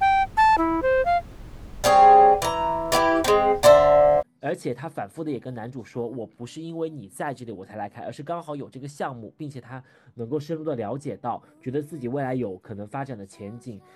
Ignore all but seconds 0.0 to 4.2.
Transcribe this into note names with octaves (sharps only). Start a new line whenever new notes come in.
G5
A5
E4
C5
F5
G3 C4 G#4 C#5
E3 A#5
E3 E4 F#4 G4
G#3 C4
D3 D4 C5 E5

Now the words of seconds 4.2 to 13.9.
而且他反复的也跟男主说，我不是因为你在这里我才来开，而是刚好有这个项目，并且他能够深入的了解到，觉得自己未来有可能发展的前景，